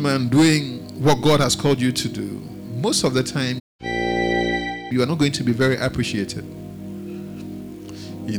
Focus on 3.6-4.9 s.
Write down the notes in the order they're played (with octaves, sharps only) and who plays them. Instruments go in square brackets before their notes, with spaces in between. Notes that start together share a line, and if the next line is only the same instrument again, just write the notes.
[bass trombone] A#1 [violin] G5 B6